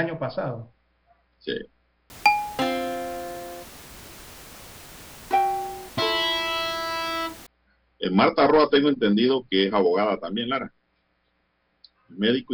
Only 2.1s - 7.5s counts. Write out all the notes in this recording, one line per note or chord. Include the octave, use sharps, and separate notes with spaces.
G#5
C4 F4
F#4 E5 G5
E4 F4 A4